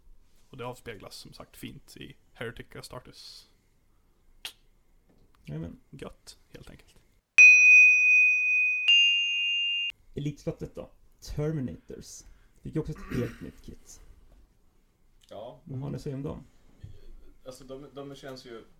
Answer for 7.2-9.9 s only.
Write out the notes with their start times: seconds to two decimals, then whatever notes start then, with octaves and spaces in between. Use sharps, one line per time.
7.38 D#7
8.88 F7